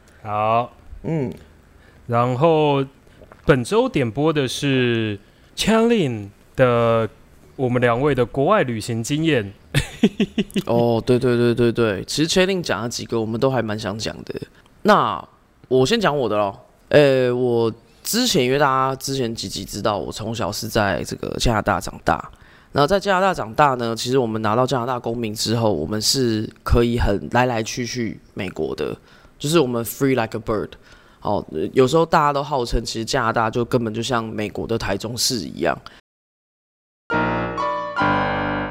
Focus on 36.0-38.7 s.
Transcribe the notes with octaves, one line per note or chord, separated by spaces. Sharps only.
A#1 D#4 A#4 F6
D5 B5 C#6
G1 D4 G5 B5 C6 F6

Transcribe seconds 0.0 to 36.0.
好，嗯，然后本周点播的是 Chanlin 的 我们两位的国外旅行经验。哦，对对对对对，其实 Chanlin 讲了几个，我们都还蛮想讲的。那我先讲我的喽。呃，我之前因为大家之前几集知道，我从小是在这个加拿大长大。然后在加拿大长大呢，其实我们拿到加拿大公民之后，我们是可以很来来去去美国的，就是我们 free like a bird。哦，有时候大家都号称，其实加拿大就根本就像美国的台中市一样。